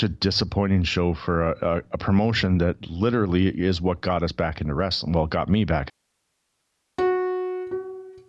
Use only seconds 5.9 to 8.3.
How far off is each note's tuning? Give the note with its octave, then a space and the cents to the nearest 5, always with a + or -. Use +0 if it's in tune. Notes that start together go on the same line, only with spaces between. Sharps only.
F#4 -15
F#4 +30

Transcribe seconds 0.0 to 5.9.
a disappointing show for a, a, a promotion that literally is what got us back into wrestling. Well, got me back